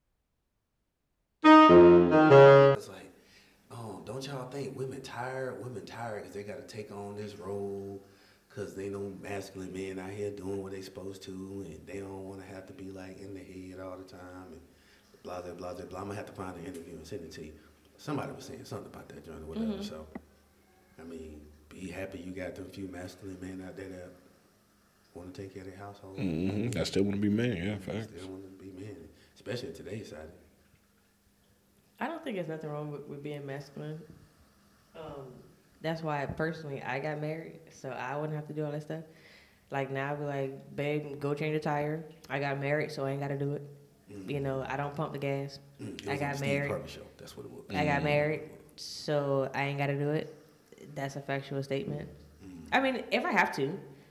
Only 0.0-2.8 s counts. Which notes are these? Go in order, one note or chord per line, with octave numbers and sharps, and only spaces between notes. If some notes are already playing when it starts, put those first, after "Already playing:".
D#4
F2
D#3
C#3